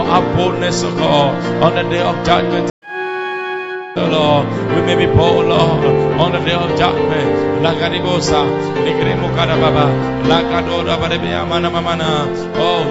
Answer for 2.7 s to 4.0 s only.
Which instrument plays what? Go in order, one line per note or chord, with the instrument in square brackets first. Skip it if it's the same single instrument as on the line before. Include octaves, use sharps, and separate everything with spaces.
[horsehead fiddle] F#4 G#5